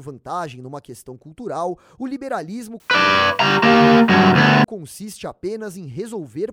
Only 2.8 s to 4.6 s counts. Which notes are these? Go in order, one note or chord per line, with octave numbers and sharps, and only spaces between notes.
B4 D5
G3 A#5
A#3 G4
G2 F#3
D2 B3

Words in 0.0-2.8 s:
vantagem numa questão cultural, o liberalismo